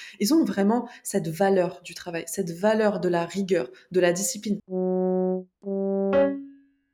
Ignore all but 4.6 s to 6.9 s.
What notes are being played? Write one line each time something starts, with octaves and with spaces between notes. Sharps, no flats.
F#3
G3
C#4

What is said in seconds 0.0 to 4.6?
Ils ont vraiment cette valeur du travail, cette valeur de la rigueur, de la discipline.